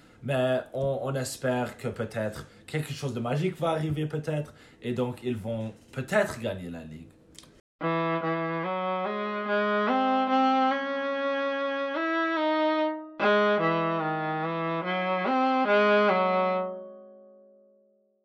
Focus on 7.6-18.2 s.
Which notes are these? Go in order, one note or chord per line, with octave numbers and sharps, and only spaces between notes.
E3
E3
F#3
G#3
G#3
C4
C4
C#4
E4
D#4
G#3
E3
D#3
E3
F#3
C4
G#3
F#3